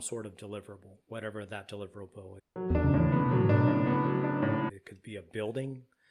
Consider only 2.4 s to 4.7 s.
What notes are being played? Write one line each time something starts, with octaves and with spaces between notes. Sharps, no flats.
F#3
E2 D4
C#3
A2 E3
C#3 B3
B2 F#3
G#2
B2 D4
A2 C#3
B3
F#3
D4
A2